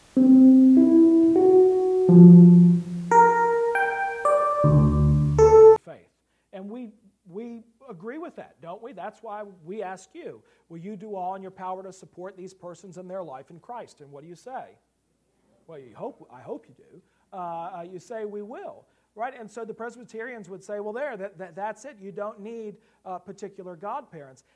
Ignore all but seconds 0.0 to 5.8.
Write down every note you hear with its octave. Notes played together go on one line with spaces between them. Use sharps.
C4
E4
F#4
F3
A#4
G5
D5
D2
A4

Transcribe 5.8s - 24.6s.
faith. And we, we agree with that, don't we? That's why we ask you will you do all in your power to support these persons in their life in Christ? And what do you say? Well, you hope, I hope you do. Uh, you say we will right? And so the Presbyterians would say, well, there, that, that that's it. You don't need uh, particular godparents.